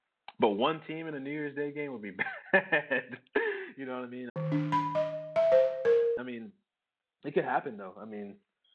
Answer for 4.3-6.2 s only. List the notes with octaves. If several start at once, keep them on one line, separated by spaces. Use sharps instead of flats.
D#3
D4
B5
D#5
E5
C5
A#4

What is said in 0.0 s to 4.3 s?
But one team in a New Year's Day game would be bad. you know what I mean?